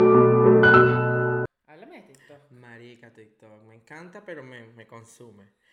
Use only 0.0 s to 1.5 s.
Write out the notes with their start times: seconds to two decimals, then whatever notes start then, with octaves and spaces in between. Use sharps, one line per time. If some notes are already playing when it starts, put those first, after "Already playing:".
Already playing: B2 F#3 A3 D6
0.14 B2
0.44 F#3 A3
0.63 F#6
0.73 B2 E6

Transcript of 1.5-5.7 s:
Háblame de TikTok. Marica, TikTok. Me encanta, pero me, me consume.